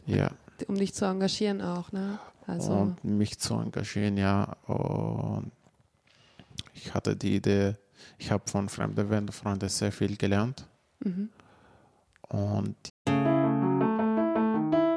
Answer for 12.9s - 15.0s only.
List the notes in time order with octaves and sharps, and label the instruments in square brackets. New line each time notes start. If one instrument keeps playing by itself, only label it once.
[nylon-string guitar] C#3 [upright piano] A3
[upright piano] E4
A3
F#3
A3
A3
E4
A3
D#3
E4